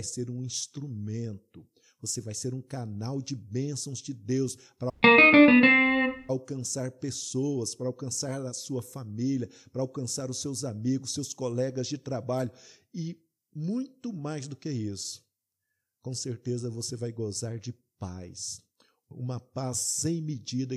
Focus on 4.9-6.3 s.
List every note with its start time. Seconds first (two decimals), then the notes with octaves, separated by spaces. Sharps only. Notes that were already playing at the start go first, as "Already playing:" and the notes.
5.04 A#3
5.18 D#4
5.34 D4
5.48 B3
5.63 C4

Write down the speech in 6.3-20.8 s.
alcançar pessoas, para alcançar a sua família, para alcançar os seus amigos, seus colegas de trabalho e muito mais do que isso. Com certeza você vai gozar de paz, uma paz sem medida